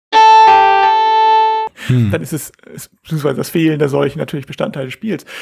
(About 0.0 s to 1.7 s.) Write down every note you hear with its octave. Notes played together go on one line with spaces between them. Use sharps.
A4
G4
A4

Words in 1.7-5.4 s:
Hm. Dann ist es, beziehungsweise das Fehlen der solchen natürlich Bestandteil des Spiels.